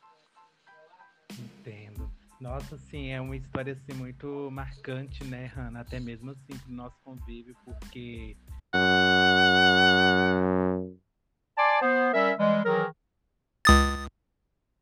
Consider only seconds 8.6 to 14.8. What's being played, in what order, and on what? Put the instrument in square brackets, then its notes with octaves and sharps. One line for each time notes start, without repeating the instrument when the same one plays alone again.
[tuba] F#2 [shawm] F#5
[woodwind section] D5 G#5 A5 C6 D6
B3 C5
G3 C#4 A#4 E5
E3 G3 G#3
D#3 E3 F#3 G#4 A#4
[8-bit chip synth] C#2 D#6 A6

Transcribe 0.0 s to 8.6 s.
Entendo. Nossa, sim, é uma história assim muito marcante, né, Hanna? Até mesmo assim pro nosso convívio, porque